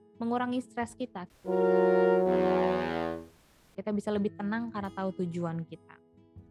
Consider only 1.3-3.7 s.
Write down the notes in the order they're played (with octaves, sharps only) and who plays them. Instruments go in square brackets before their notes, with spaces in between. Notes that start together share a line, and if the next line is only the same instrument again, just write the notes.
[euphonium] F#3 [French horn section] F4 A#4
[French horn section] E2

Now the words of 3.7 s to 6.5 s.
Kita bisa lebih tenang karena tahu tujuan kita.